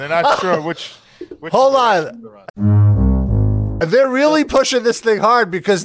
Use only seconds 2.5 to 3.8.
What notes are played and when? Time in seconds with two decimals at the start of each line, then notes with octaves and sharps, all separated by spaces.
2.61 G#2
2.98 C2
3.30 G#1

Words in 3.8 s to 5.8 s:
They're really pushing this thing hard because